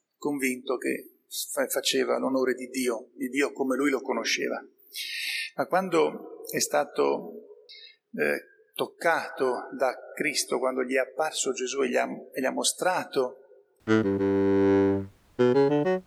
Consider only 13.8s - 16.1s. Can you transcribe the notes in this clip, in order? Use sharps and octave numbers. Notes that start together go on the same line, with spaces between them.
A2
G2
G2
B2
C#3
D3
F#3